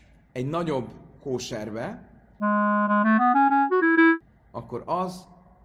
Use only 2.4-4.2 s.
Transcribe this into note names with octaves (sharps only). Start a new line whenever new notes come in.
G#3
G#3
A3
B3
C#4
C#4
F#4
E4
E4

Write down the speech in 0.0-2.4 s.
egy nagyobb kóserbe,